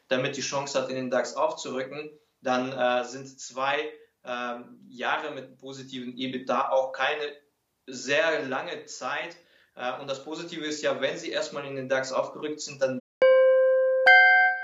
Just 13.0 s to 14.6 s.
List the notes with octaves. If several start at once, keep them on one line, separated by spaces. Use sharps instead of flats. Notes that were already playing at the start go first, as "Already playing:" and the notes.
C5
F#5 G6 C7